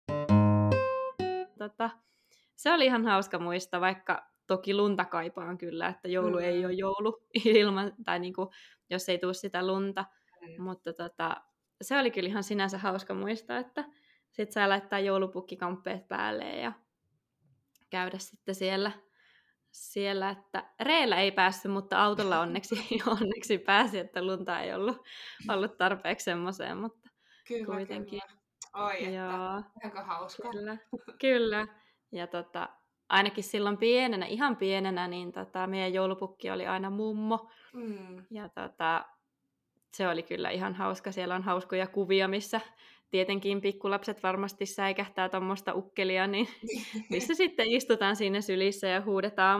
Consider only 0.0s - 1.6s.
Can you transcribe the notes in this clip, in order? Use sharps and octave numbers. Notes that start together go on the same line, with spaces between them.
D3
G#2
C5
F#4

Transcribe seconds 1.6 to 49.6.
tota, se oli ihan hauska muista, vaikka toki lunta kaipaan kyllä, että joulu mm. ei ole joulu ilman, tai niin kuin, jos ei tule sitä lunta, mm. mutta tota, se oli kyllä ihan sinänsä hauska muistaa, että sitten saa laittaa joulupukkikamppeet päälle ja käydä sitten siellä siellä, että reellä ei päässyt, mutta autolla onneksi, onneksi pääsi, että lunta ei ollut, ollut tarpeeksi semmoiseen, mutta kyllä, kuitenkin. Kyllä. Oi, Joo. että hauska. Kyllä, kyllä. Ja tota, ainakin silloin pienenä, ihan pienenä, niin tota, meidän joulupukki oli aina mummo. Mm. Ja tota, se oli kyllä ihan hauska. Siellä on hauskoja kuvia, missä tietenkin pikkulapset varmasti säikähtää tuommoista ukkelia, niin missä sitten istutaan siinä sylissä ja huudetaan,